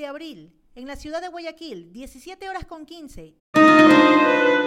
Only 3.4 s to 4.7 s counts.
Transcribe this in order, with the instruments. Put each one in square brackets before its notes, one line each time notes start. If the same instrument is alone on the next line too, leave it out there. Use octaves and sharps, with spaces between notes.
[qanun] D#4 [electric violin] D#5
[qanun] F4
D#4
[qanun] D4 [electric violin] C5
[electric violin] B4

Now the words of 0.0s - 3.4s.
de abril, en la ciudad de Guayaquil, 17 horas con 15,